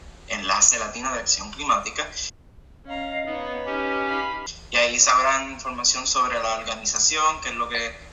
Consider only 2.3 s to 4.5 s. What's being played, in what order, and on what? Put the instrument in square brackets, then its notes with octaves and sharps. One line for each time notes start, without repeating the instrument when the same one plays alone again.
[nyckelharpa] C#4 A#5 [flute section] D#5 F5
[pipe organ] B3 [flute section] D#4 [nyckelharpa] B4 C#5
[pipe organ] C#4 G4
[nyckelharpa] F5 B5